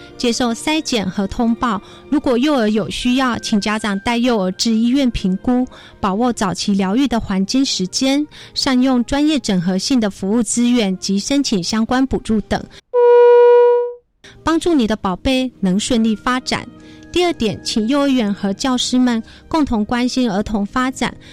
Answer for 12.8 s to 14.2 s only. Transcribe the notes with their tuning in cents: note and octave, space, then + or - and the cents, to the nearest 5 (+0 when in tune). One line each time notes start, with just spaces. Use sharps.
B4 -40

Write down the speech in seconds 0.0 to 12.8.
接受筛检和通报。如果幼儿有需要，请家长带幼儿至医院评估，把握早期疗愈的黄金时间，善用专业整合性的服务资源及申请相关补助等，